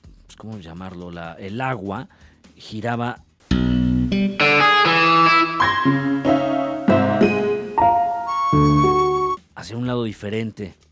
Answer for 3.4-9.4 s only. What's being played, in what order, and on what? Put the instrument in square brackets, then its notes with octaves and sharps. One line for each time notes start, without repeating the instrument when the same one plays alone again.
[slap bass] B1
G3
[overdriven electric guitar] D3
G#4
E3
E4
[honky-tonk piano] C6 G#6 A#6
C#3
C#4 D#4 E5 F5
G#2 C3 C5 E5
G#3 D#7
[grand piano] F5 A#5
[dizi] C#6
[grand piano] D2
F#4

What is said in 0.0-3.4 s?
¿cómo llamarlo? La, el agua giraba